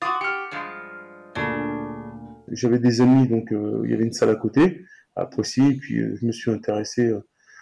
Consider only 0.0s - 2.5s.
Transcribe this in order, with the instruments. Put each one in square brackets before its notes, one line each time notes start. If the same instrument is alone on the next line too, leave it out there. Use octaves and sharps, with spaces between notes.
[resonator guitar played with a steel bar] F4 F#4 [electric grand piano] D6 D#6 A6
[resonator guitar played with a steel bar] G4 [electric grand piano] F6 C#7
[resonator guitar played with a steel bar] G2 F3 G#3
[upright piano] D2 A#2 [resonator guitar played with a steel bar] C#3 D4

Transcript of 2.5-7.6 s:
J'avais des amis, donc euh, il y avait une salle à côté, à Poissy, et puis euh, je me suis intéressé euh,